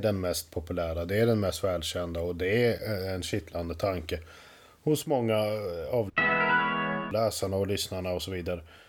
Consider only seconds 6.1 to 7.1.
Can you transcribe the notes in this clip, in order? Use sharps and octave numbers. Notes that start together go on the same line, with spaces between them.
E3 G#3 B3 E5
A#4
B4
C#5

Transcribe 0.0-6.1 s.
den mest populära, det är den mest välkända och det är en kittlande tanke hos många av